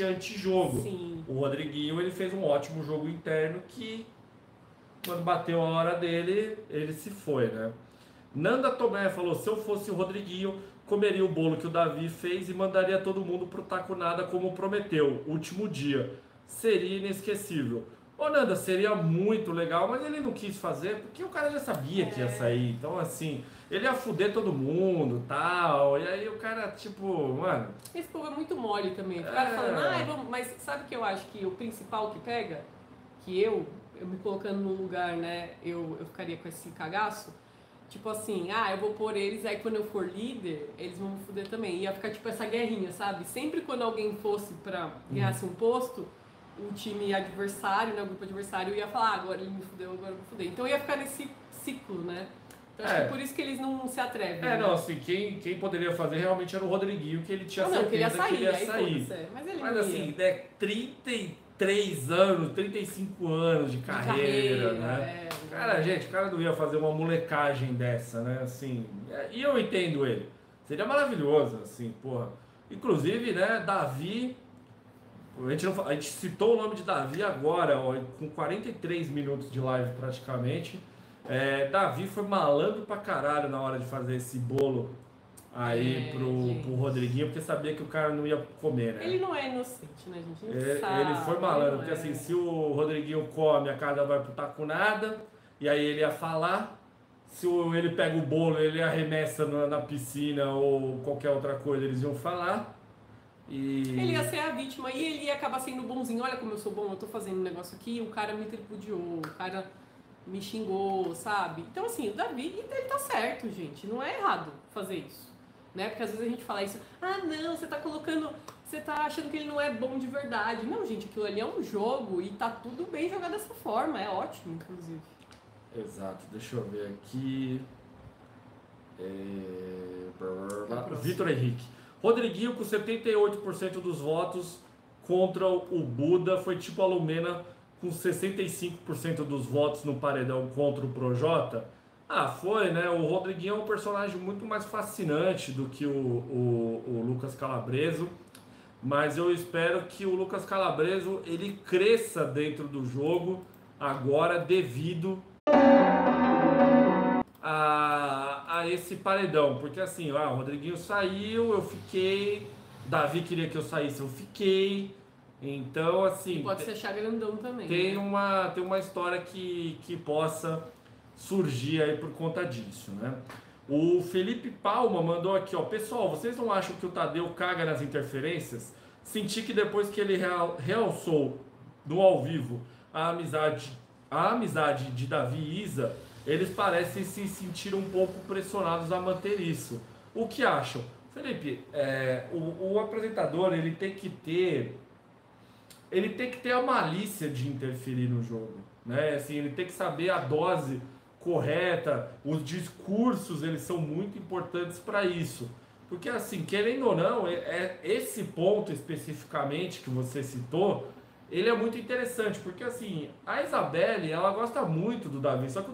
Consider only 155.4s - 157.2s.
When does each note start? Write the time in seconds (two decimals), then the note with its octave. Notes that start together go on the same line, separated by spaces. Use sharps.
155.47 D4
155.53 F2 B3 C#4
155.80 F#3 C4
156.06 E2 B3
156.24 C4
156.32 E3
156.41 B3 C#4
156.59 E2 B3 C#4
156.86 F#3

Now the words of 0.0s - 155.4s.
anti-jogo. Sim. O Rodriguinho ele fez um ótimo jogo interno que quando bateu a hora dele, ele se foi, né? Nanda Tomé falou: se eu fosse o Rodriguinho, comeria o bolo que o Davi fez e mandaria todo mundo pro taco nada como prometeu, último dia. Seria inesquecível. Ô Nanda, seria muito legal, mas ele não quis fazer porque o cara já sabia que ia sair. Então, assim, ele ia fuder todo mundo tal. E aí o cara, tipo, mano, Esse povo é muito mole também. O cara É. falando, ah, vamos... mas sabe o que eu acho que o principal que pega? Que eu, eu me colocando no lugar, né, eu, eu ficaria com esse cagaço. Tipo assim, ah, eu vou pôr eles, aí quando eu for líder, eles vão me fuder também. Ia ficar tipo essa guerrinha, sabe? Sempre quando alguém fosse pra ganhasse um posto, o time adversário, né, o grupo adversário ia falar, ah, agora ele me fudeu, agora eu vou fuder. Então ia ficar nesse ciclo, né? Então acho É. que é por isso que eles não se atrevem. É, né? não, assim, quem, quem poderia fazer realmente era o Rodriguinho, que ele tinha Não, não, que ele ia certeza sair, que ele ia aí sair. é. Mas ele Mas assim, né, 33 anos, 35 anos de carreira, né? é, Cara, gente, o cara não ia fazer uma molecagem dessa, né? Assim, é, e eu entendo ele. Seria maravilhoso, assim, porra. Inclusive, né, Davi. A gente, não a gente citou o nome de Davi agora, ó, com 43 minutos de live praticamente. É, Davi foi malandro pra caralho na hora de fazer esse bolo aí É, pro, gente. pro Rodriguinho, porque sabia que o cara não ia comer, né? Ele não é inocente, né, gente? Ele, sabe, ele foi malandro, porque é. assim, se o Rodriguinho come, a casa vai pro taco nada, e aí ele ia falar. Se o- ele pega o bolo, ele arremessa na, na piscina ou qualquer outra coisa, eles iam falar. E. Ele ia ser a vítima e ele ia acabar sendo bonzinho. Olha como eu sou bom, eu tô fazendo um negócio aqui, o cara me tripudiou, o cara me xingou, sabe? Então, assim, o Davi, ele tá certo, gente. Não é errado fazer isso. Né? Porque às vezes a gente fala isso, ah, não, você tá colocando. Você tá achando que ele não é bom de verdade. Não, gente, aquilo ali é um jogo e tá tudo bem jogar dessa forma. É ótimo, inclusive. Exato, deixa eu ver aqui. É... próximo. Vitor Henrique. Rodriguinho com 78% dos votos contra o Buda foi tipo a Lumena com 65% dos votos no paredão contra o Projota. Ah, foi, né? O Rodriguinho é um personagem muito mais fascinante do que o, o, o Lucas Calabreso. Mas eu espero que o Lucas Calabreso ele cresça dentro do jogo agora devido